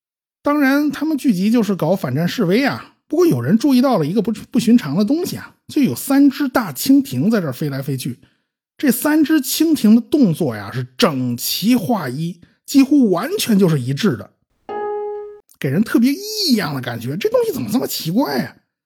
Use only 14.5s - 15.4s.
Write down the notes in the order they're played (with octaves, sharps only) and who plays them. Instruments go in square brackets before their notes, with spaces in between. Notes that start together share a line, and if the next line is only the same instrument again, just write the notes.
[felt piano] G#4